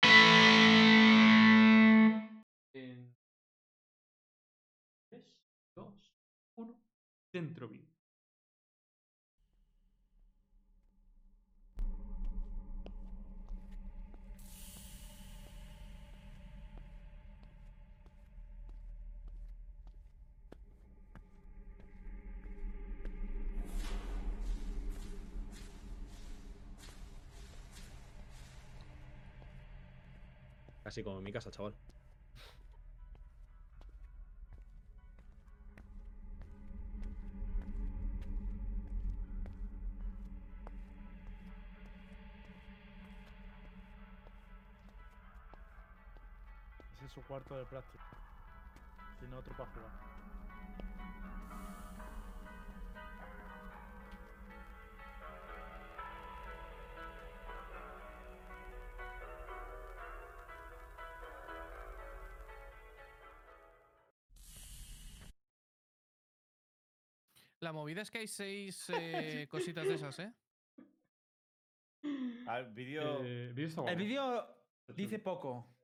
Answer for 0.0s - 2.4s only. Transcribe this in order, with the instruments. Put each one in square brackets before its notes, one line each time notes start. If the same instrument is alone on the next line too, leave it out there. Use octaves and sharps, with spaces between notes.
[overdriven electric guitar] A3 B4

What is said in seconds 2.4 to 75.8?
En 3, 2, 1. Dentro vídeo. Casi como en mi casa, chaval. Ese es su cuarto de práctica. Tiene otro para jugar. La movida es que hay seis eh, cositas de esas, ¿eh? Al vídeo. Eh, vídeo El vídeo dice poco.